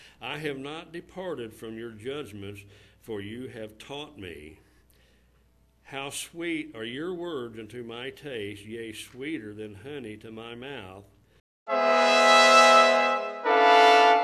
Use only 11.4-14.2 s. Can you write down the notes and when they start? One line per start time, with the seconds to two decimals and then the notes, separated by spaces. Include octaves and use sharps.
11.70 G#3 B3 G#4 C5 E5
13.46 C#4 D4 E4 A4 B4 F5